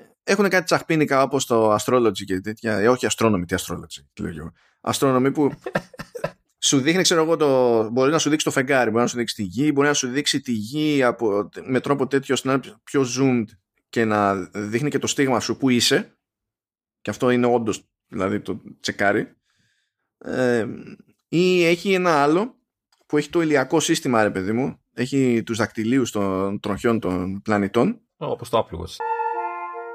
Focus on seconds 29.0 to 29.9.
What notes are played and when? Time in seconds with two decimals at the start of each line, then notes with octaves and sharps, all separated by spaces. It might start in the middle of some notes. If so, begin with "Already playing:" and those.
Already playing: A#4 A5
29.32 F4
29.72 A#4